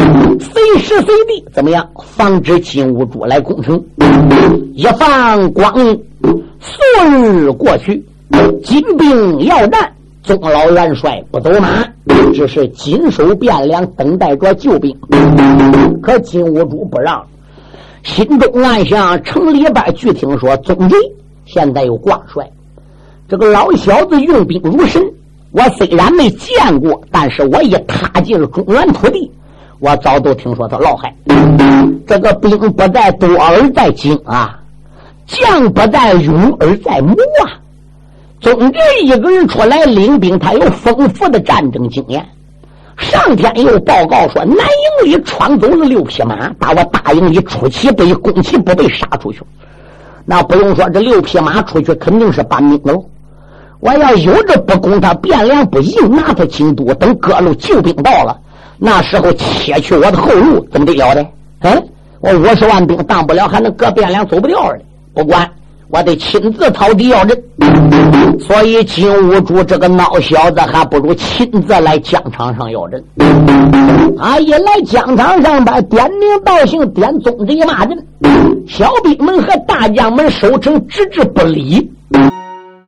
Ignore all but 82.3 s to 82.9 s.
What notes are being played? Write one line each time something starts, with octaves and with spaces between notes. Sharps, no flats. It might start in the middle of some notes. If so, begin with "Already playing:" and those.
Already playing: F#3 A#5